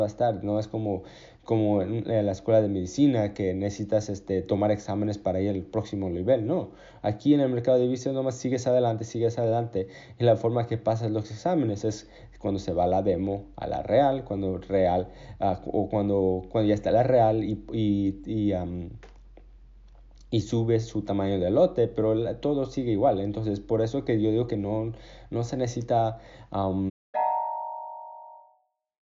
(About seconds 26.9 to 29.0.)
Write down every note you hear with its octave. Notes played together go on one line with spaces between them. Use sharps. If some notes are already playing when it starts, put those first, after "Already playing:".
D5 D#5 F5 F#5 A5 A#5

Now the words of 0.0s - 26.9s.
va a estar. No es como, como en la escuela de medicina que necesitas este, tomar exámenes para ir al próximo nivel. No, aquí en el mercado de visas nomás sigues adelante, sigues adelante. Y la forma que pasas los exámenes es cuando se va la demo a la real, cuando real, uh, o cuando, cuando ya está la real y, y, y um, y sube su tamaño de lote, pero todo sigue igual. Entonces, por eso que yo digo que no, no se necesita